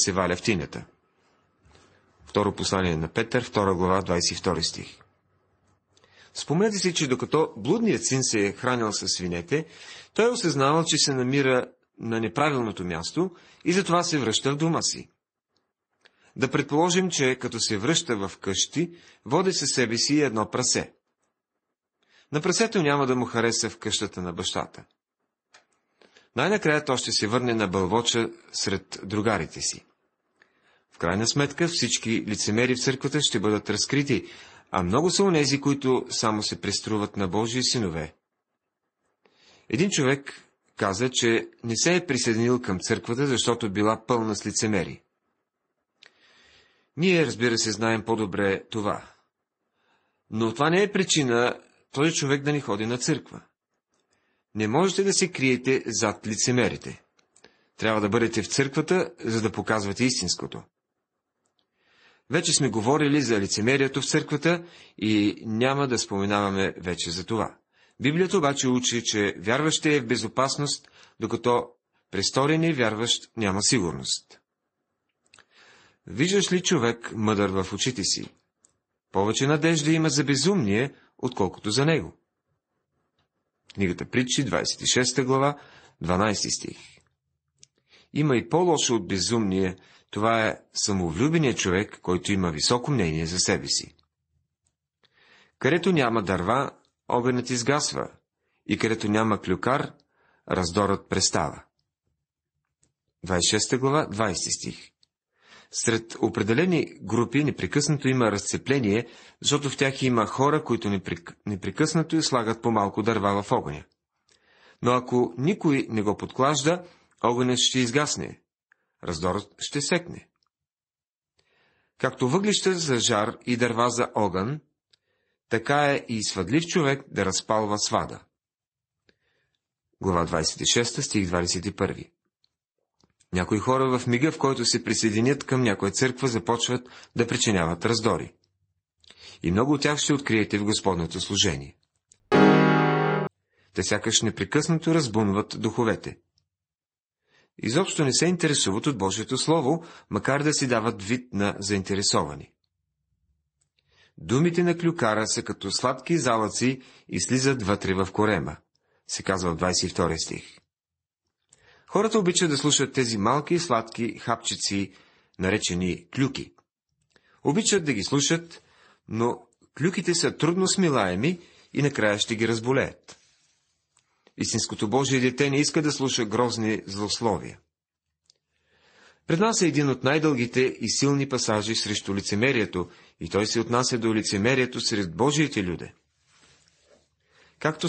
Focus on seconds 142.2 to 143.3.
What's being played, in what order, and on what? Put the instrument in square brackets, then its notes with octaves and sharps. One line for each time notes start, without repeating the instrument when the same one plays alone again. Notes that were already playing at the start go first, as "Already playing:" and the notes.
[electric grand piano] D#3 G3 C4 F#4 G#4